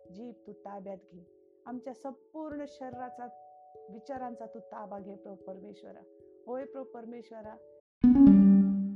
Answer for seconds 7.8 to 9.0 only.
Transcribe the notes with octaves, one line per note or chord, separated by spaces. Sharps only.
B3
C#4
G3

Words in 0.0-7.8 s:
जीभ तू ताब्यात घे. आमच्या संपूर्ण शरीराचा विचारांचा तू ताबा घे प्रो परमेश्वरा होय प्रो परमेश्वरा